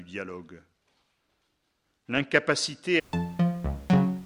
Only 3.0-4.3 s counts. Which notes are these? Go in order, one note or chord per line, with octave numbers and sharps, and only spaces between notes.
F2 A5
F3
C#2
C#3 F#3